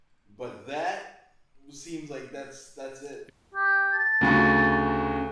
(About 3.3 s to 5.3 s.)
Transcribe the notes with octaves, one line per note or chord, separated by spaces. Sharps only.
G4
A5
D2 C#3 F#4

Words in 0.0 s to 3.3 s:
But that seems like that's that's it.